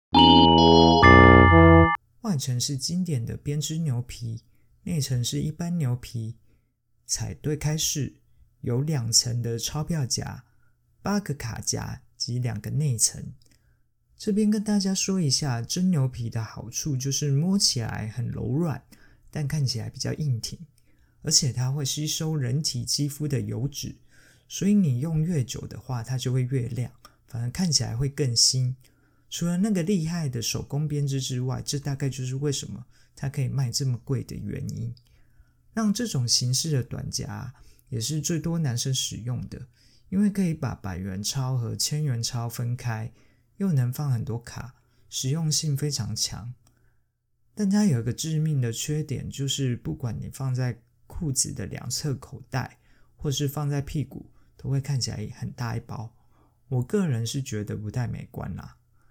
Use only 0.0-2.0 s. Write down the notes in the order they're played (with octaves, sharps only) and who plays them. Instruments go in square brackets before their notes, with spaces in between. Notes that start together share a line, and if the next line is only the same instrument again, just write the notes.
[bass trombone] E2 [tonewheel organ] C4 D4 [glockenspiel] G#5 A#5 F#7
[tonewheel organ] G#4 F5
[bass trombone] B1 [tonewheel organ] F2 [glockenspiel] D6 A6 C7
[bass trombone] E3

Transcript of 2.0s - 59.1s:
外层是经典的编织牛皮，内层是一般牛皮，采对开式，有两层的钞票夹，八个卡夹及两个内层。这边跟大家说一下，真牛皮的好处就是摸起来很柔软。但看起来比较硬挺，而且它会吸收人体肌肤的油脂，所以你用越久的话，它就会越亮，反而看起来会更新。除了那个厉害的手工编织之外，这大概就是为什么它可以卖这么贵的原因。让这种形式的短夹也是最多男生使用的，因为可以把百元钞和千元钞分开，又能放很多卡，实用性非常强。但它有一个致命的缺点，就是不管你放在裤子的两侧口袋，或是放在屁股，都会看起来很大一包。我个人是觉得不太美观啦。